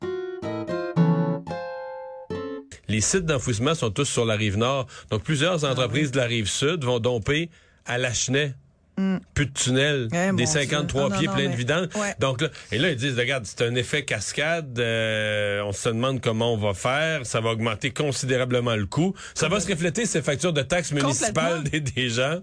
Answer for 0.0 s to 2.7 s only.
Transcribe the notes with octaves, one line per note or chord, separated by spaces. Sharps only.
F4 F#4
A2 E4 A#4 D#5
F4 C5 D#5
C#3 E3 F3 B3 A4 C#5
C5 F5 G#5 A5
C4 C#4 A4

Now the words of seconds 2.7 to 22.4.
les sites d'enfouissement sont tous sur la rive nord. Donc plusieurs Ah entreprises de la rive sud vont domper à Lachenay. Plus de tunnels, Eh, des Dieu. 53 Non, non, pieds non, pleins mais- de vidanges. Ouais. Donc là, et là, ils disent, regarde, c'est un effet cascade. euh, on se demande comment on va faire. Ça va augmenter considérablement le coût. Ça va se refléter ces factures de taxes municipales des, des gens.